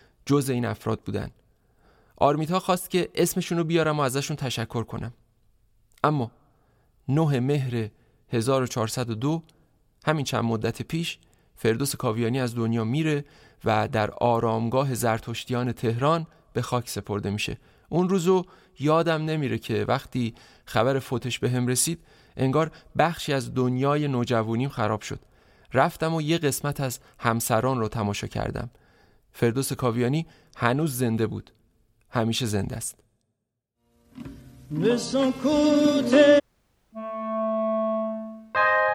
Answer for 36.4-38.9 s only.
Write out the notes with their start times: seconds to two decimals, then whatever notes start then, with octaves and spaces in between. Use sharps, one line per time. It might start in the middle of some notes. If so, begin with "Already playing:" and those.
36.95 A3
38.55 C5 D#5 G#5